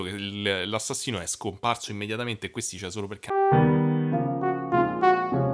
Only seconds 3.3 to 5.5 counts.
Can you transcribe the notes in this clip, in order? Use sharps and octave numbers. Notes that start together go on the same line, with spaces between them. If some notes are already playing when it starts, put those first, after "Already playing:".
Already playing: G4
D#3 G3 B3
C#3 F3 A#3
F#4
A#2 F3 G#3 C4 D#4 F4
F#4
C3 F3 G#3 C#4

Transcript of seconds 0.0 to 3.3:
che il- l'assassino è scomparso immediatamente e questi c'è solo perché